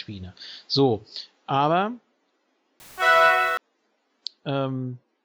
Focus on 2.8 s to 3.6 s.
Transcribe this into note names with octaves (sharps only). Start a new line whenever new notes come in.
F#4 B4 E5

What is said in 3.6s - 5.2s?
ähm,